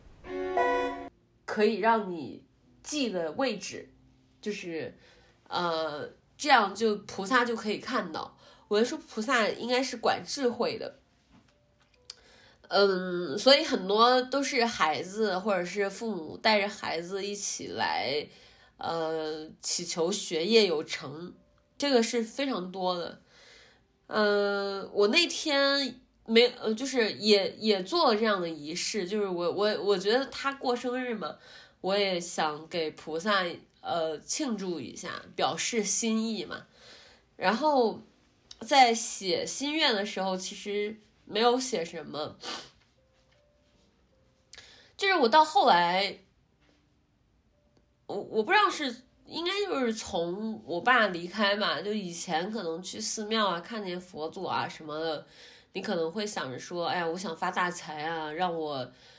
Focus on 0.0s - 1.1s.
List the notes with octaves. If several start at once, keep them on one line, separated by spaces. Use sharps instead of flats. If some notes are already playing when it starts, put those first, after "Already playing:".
C#4 F4 F#4
B4 F5